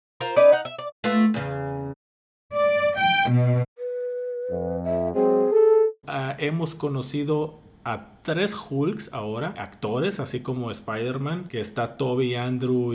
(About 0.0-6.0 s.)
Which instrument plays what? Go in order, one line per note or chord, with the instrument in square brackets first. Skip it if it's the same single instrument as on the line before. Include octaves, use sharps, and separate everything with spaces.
[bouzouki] F4 A#4 C5
C#4 D#4 B4 D5
D#4 F#5
E5
D5
[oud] A3 B3 F4
E2 C#3
[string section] D5
G5
B2
[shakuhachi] B4
[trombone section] F2
[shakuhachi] E5
[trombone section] F#3 G#3 C4 [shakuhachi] G#4
[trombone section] A4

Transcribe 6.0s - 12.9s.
Ah, hemos conocido a tres Hulks ahora, actores, así como Spider-Man, que está Toby, Andrew